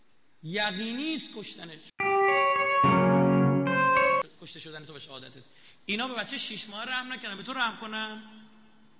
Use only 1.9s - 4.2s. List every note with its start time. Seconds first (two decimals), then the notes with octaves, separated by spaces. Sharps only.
2.00 G4
2.28 C#5
2.56 C#5
2.84 C#3 F#3 A#3 C#4
3.67 C5
3.97 C#5